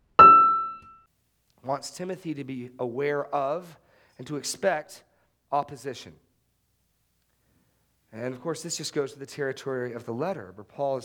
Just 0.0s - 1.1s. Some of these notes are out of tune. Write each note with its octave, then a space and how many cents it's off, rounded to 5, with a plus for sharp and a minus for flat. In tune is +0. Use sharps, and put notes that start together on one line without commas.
E6 +15